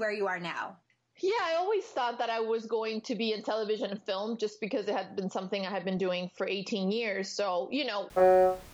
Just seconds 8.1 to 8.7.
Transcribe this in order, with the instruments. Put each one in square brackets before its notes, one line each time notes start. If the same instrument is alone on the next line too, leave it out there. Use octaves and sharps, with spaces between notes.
[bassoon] F#3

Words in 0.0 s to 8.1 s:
where you are now? Yeah, I always thought that I was going to be in television and film just because it had been something I had been doing for 18 years. So, you know,